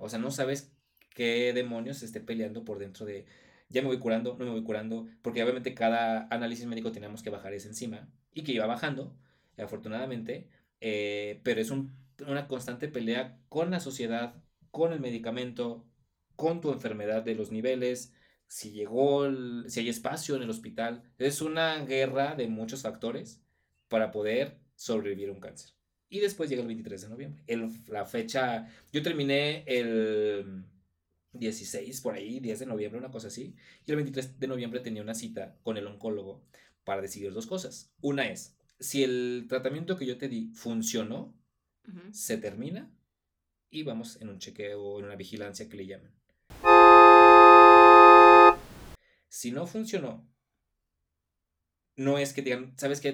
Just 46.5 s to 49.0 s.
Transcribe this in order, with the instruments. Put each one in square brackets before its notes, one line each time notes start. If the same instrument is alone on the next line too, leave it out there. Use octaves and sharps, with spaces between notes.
[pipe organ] F4 G#4 C5 A5 D#6